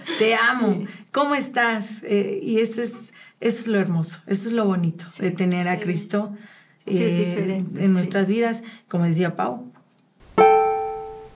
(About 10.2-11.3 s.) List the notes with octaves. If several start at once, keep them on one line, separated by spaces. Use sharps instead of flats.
A4 G5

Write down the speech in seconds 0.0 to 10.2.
Te amo. ¿Cómo estás? Eh, y eso es, eso es lo hermoso, eso es lo bonito de tener a. Cristo es eh, en nuestras vidas. Como decía Pau,